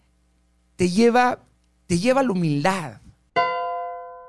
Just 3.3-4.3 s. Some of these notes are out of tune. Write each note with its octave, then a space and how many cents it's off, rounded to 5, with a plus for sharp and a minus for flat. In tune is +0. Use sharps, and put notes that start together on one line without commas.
B4 +45 F5 +0